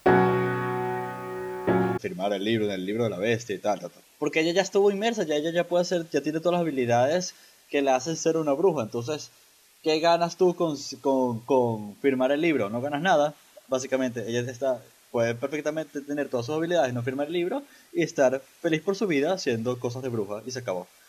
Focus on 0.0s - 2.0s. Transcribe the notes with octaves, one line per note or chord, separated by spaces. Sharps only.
B2 F#3 C#4 F#4
A#2 F#3 C#4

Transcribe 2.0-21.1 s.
firmar el libro, el libro de la bestia y tal. Porque ella ya estuvo inmersa, ya ella ya puede ser, ya tiene todas las habilidades que le hacen ser una bruja. Entonces, ¿qué ganas tú con, con, con firmar el libro? No ganas nada, básicamente. Ella está, puede perfectamente tener todas sus habilidades, no firmar el libro y estar feliz por su vida haciendo cosas de bruja y se acabó.